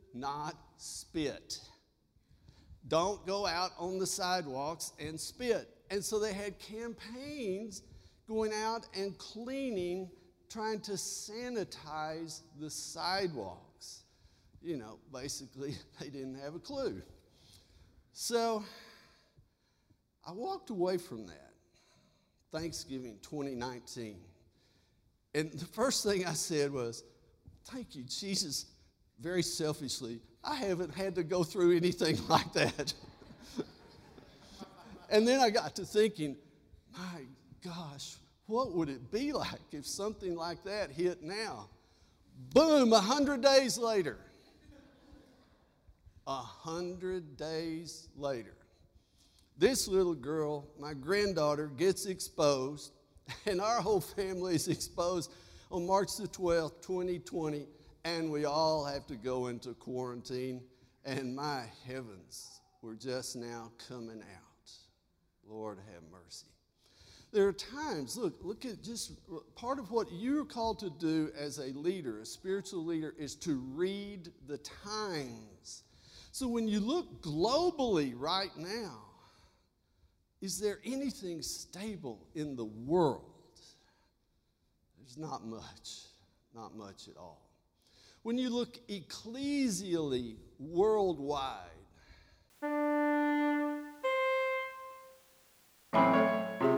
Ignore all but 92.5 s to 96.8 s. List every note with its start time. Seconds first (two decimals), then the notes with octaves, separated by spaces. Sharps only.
92.63 D4
94.04 C5
95.93 A2 E3 F#3 C4 E5 B5
96.13 A3 A4 C#5 E5
96.61 C3 F4 G#4 E5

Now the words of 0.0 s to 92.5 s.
not spit. Don't go out on the sidewalks and spit. And so they had campaigns going out and cleaning trying to sanitize the sidewalks. You know, basically, they didn't have a clue. So I walked away from that, Thanksgiving 2019. And the first thing I said was, Thank you, Jesus, very selfishly. I haven't had to go through anything like that. and then I got to thinking, my gosh, what would it be like if something like that hit now? Boom, a hundred days later. A hundred days later. This little girl, my granddaughter, gets exposed, and our whole family is exposed on March the 12th, 2020, and we all have to go into quarantine. And my heavens, we're just now coming out. Lord have mercy. There are times, look, look at just part of what you're called to do as a leader, a spiritual leader, is to read the times. So when you look globally right now, is there anything stable in the world? There's not much, not much at all. When you look ecclesially worldwide,